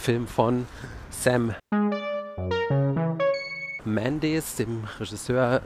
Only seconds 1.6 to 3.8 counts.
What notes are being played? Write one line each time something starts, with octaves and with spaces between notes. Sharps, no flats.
G#3
D5
F#2
A#4
C#3
E3
C#5
C#7